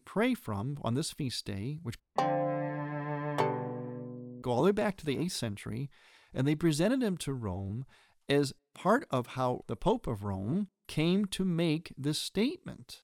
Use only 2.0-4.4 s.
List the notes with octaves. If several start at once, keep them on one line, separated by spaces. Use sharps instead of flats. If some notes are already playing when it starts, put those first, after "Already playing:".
D3 F3 C4
B2 G3 A4